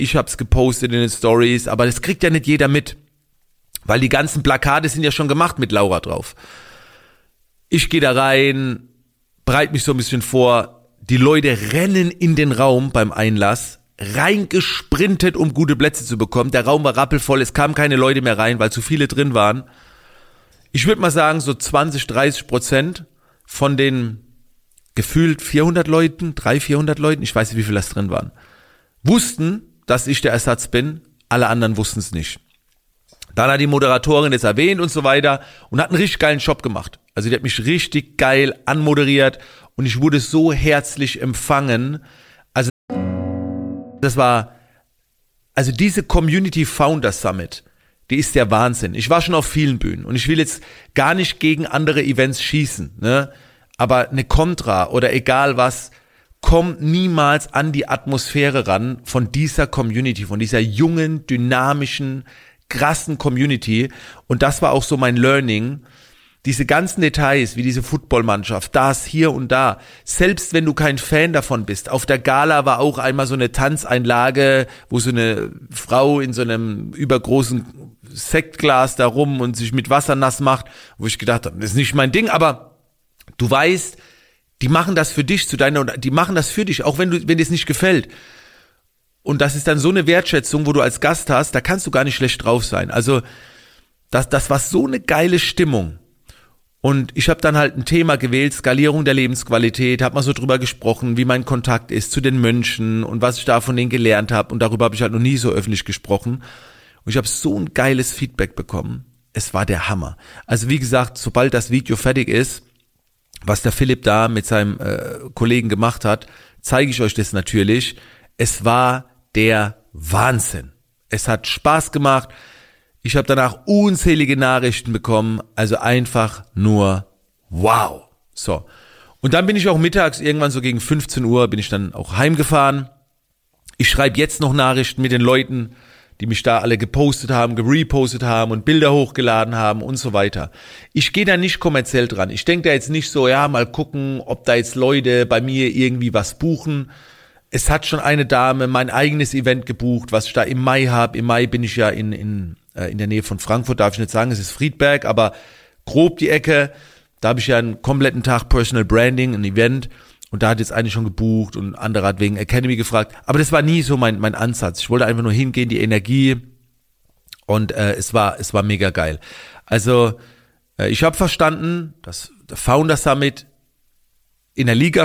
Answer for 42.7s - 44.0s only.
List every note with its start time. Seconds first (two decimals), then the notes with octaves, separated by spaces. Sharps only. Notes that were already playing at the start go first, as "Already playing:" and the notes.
42.90 F#2 A#2 B3 C#4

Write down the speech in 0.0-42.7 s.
ich hab's gepostet in den Stories, aber das kriegt ja nicht jeder mit. Weil die ganzen Plakate sind ja schon gemacht mit Laura drauf. Ich gehe da rein, bereit mich so ein bisschen vor, die Leute rennen in den Raum beim Einlass, reingesprintet, um gute Plätze zu bekommen. Der Raum war rappelvoll, es kamen keine Leute mehr rein, weil zu viele drin waren. Ich würde mal sagen, so 20, 30 Prozent von den gefühlt 400 Leuten, 300, 400 Leuten, ich weiß nicht, wie viele das drin waren, wussten, dass ich der Ersatz bin. Alle anderen wussten es nicht. Dann hat die Moderatorin das erwähnt und so weiter und hat einen richtig geilen Job gemacht. Also die hat mich richtig geil anmoderiert und ich wurde so herzlich empfangen. Also